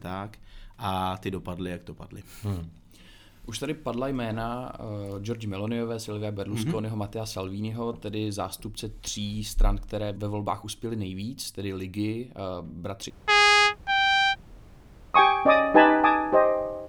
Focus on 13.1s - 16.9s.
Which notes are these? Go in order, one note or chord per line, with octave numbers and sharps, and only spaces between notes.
G#4
G5
G4 G5 G#5 C#6 D#6
C#4 D5 D#5 G#5 D6 D#6
D#4 G4 B4 G#5 A5 B5
G#5 A5 D6 D#6
G4 C5 D#5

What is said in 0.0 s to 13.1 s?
tak, a ty dopadly, jak dopadly. Mm. Už tady padla jména uh, George Meloniové, Silvia Berlusconiho, mm-hmm. Mattea Salviniho, tedy zástupce tří stran, které ve volbách uspěly nejvíc, tedy Ligy, uh, Bratři